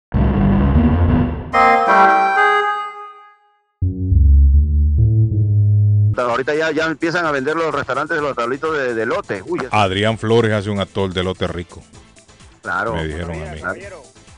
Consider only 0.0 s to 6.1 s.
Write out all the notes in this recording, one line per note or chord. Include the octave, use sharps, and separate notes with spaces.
C2 A2 D3
G#1 G2 D3
C#2
D#2 D3 A#3 B3
F2
D#1 A1 D2 B3
A#3 C4 D#5 C6
G3 A3 E4 G5
G5
G#4
F#2
C#2
D2
A2
G#2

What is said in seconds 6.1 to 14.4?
Ahorita ya, ya empiezan a vender los restaurantes los tablitos de, de lote. Uy, Adrián Flores hace un atol de lote rico. Claro. Me dijeron a mí.